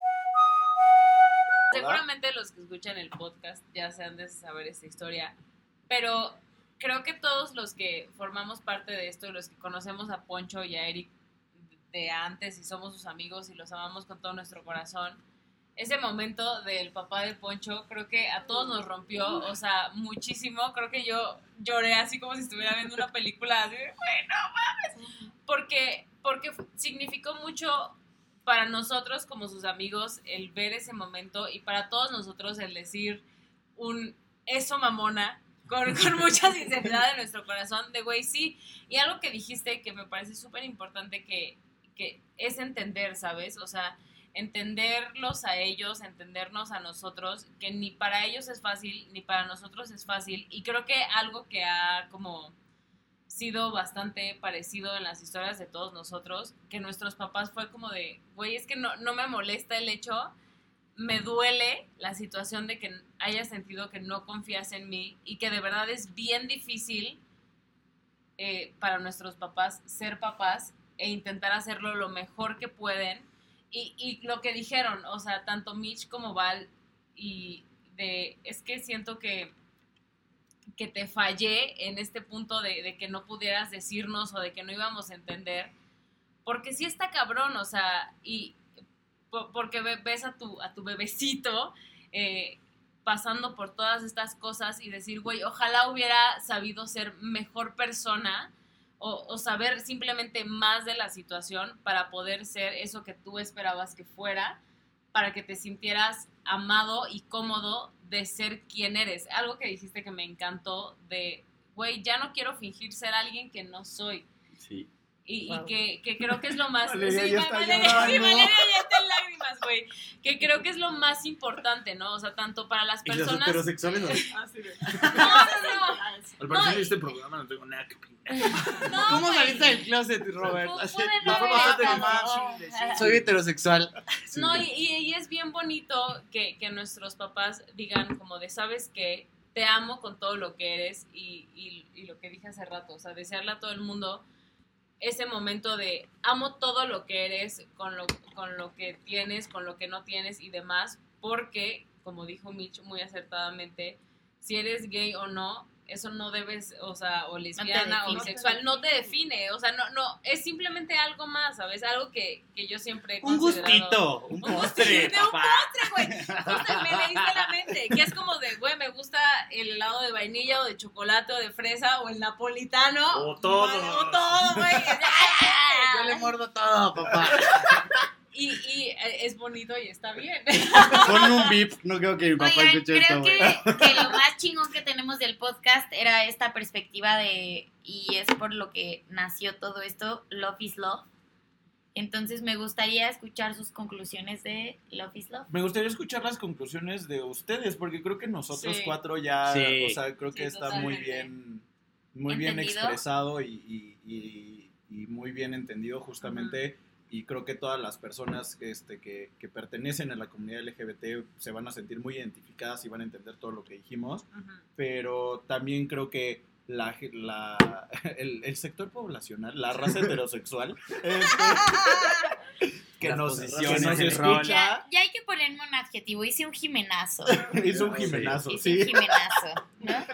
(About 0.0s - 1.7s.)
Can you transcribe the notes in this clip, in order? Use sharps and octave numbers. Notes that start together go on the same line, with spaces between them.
F#5
D#6
F#5
F#6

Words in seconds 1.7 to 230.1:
seguramente los que escuchan el podcast ya se han de saber esta historia, pero creo que todos los que formamos parte de esto los que conocemos a Poncho y a Eric de antes y somos sus amigos y los amamos con todo nuestro corazón, ese momento del papá de Poncho creo que a todos nos rompió, o sea, muchísimo. Creo que yo lloré así como si estuviera viendo una película así, de, güey, no mames. Porque, porque significó mucho para nosotros como sus amigos el ver ese momento y para todos nosotros el decir un eso mamona con, con mucha sinceridad de nuestro corazón de güey sí y algo que dijiste que me parece súper importante que, que es entender sabes o sea entenderlos a ellos entendernos a nosotros que ni para ellos es fácil ni para nosotros es fácil. Y creo que algo que ha como sido bastante parecido en las historias de todos nosotros, que nuestros papás fue como de, güey, es que no, no me molesta el hecho, me duele la situación de que hayas sentido que no confías en mí y que de verdad es bien difícil eh, para nuestros papás ser papás e intentar hacerlo lo mejor que pueden. Y, y lo que dijeron, o sea, tanto Mitch como Val, y de, es que siento que que te fallé en este punto de, de que no pudieras decirnos o de que no íbamos a entender, porque sí está cabrón, o sea, y po- porque ve- ves a tu, a tu bebecito eh, pasando por todas estas cosas y decir, güey, ojalá hubiera sabido ser mejor persona o, saber simplemente más de la situación para poder ser eso que tú esperabas que fuera, para que te sintieras amado y cómodo de ser quien eres. Algo que dijiste que me encantó de, güey, ya no quiero fingir ser alguien que no soy. Sí. Y, y Wow. que, que creo que es lo más... Valeria ya Va- está Valeria, llorando. sí, Valeria ya está en lágrimas, güey. Que creo que es lo más importante, ¿no? O sea, tanto para las Y los personas... heterosexuales no. Así de. No, no, no. Al parecer No, de este programa no tengo nada que opinar. No, ¿Cómo saliste del closet, Robert? Así-. Soy heterosexual. No, y, y- y es bien bonito que, que nuestros papás digan como de, sabes que te amo con todo lo que eres y, y- y lo que dije hace rato, o sea, desearle a todo el mundo ese momento de amo todo lo que eres, con lo, con lo que tienes, con lo que no tienes y demás, porque, como dijo Mitch muy acertadamente, si eres gay o no, eso no debes, o sea, o lesbiana o define. bisexual, no te define, o sea, no, no, es simplemente algo más, ¿sabes? Algo que, que yo siempre he Un gustito, un Un postre, un postre, güey. Justo me leíste la mente. Que es como de, güey, me gusta el helado de vainilla o de chocolate o de fresa o el napolitano. O todo. O todo, güey. Yo le muerdo todo, papá. Y, y eh, es bonito y está bien. Pon un beep. No creo que mi papá Oigan, escuche esto, creo güey. que, que lo más chingón que tenemos del podcast era esta perspectiva de, y es por lo que nació todo esto, Love is Love. Entonces me gustaría escuchar sus conclusiones de Love is Love. Me gustaría escuchar las conclusiones de ustedes, porque creo que nosotros Sí. cuatro ya, Sí. o sea, creo que Sí, está muy bien, muy bien expresado y, y- y- y muy bien entendido justamente. Y creo que todas las personas este, que, que pertenecen a la comunidad LGBT se van a sentir muy identificadas y van a entender todo lo que dijimos. Pero también creo que la, la- el, el sector poblacional, la raza heterosexual, este, que Las nos, que nos escucha, Ya, ya hay que ponerme un adjetivo, hice un jimenazo. un Sí. Hice sí. un jimenazo, ¿no?